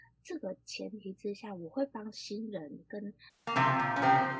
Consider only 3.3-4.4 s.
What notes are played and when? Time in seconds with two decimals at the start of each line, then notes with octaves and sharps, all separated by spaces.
3.47 A#3
3.56 C3 F3 C4
3.79 A#2
3.96 C#4
4.02 C3 F3 C4